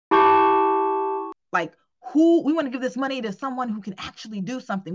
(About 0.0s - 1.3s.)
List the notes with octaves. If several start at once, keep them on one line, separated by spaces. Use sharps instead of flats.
E4 G4 A5 C#6 G6